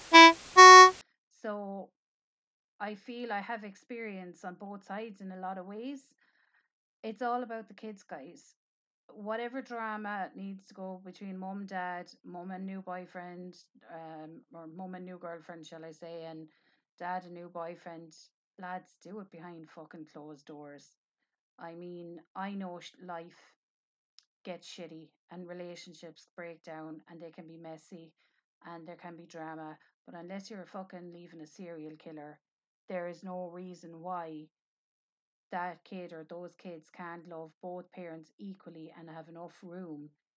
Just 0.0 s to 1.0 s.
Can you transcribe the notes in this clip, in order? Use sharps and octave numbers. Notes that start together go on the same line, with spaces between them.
E4
F#4